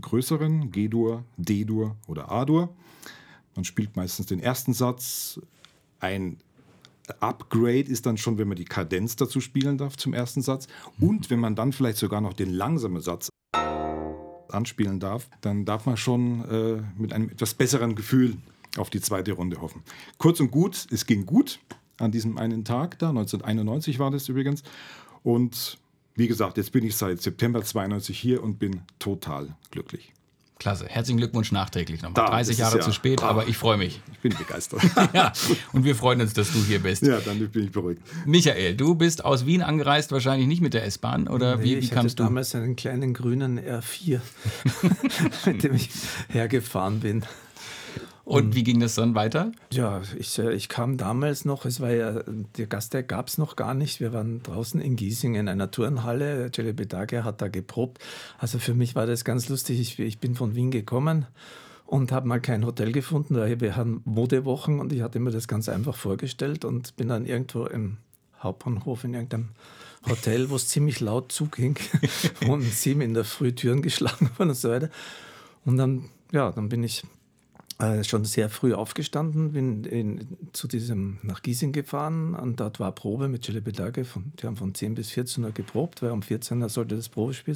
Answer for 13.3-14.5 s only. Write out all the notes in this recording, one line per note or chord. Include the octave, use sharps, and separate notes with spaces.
D#2 F3 A#5 E6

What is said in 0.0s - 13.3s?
größeren, G-Dur, D-Dur oder A-Dur. Man spielt meistens den ersten Satz. Ein Upgrade ist dann schon, wenn man die Kadenz dazu spielen darf zum ersten Satz. Und wenn man dann vielleicht sogar noch den langsamen Satz